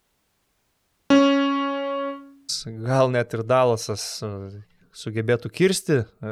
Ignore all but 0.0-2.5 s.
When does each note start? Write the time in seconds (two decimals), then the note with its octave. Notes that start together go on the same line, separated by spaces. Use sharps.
1.10 C#4